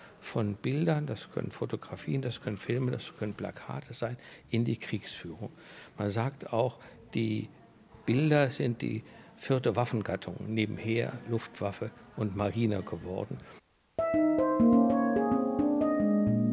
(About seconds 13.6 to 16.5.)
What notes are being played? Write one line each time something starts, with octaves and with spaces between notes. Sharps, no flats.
E5
D#4
C5
A#3
C#4
C#5
G#4
C4
D4
D#5
G#3
A#2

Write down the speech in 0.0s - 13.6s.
von Bildern, das können Fotografien, das können Filme, das können Plakate sein, in die Kriegsführung. Man sagt auch, die Bilder sind die vierte Waffengattung neben Heer, Luftwaffe und Marine geworden.